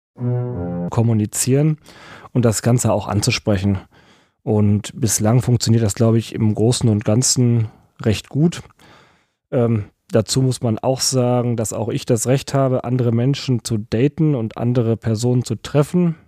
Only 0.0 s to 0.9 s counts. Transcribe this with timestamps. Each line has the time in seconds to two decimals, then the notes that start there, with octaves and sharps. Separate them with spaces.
0.16 B2
0.53 F2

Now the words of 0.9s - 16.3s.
kommunizieren und das Ganze auch anzusprechen. Und bislang funktioniert das, glaube ich, im Großen und Ganzen recht gut. Ähm, Dazu muss man auch sagen, dass auch ich das Recht habe, andere Menschen zu daten und andere Personen zu treffen.